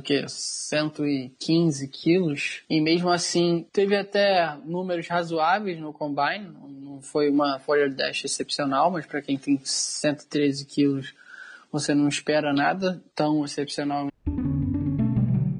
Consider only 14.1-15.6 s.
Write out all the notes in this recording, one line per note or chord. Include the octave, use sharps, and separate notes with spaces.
E2 D4
B3
D3 C#4
F#2 B3
D4
D3
C#4
B2 A3
B2 G3
E3
D3 F#3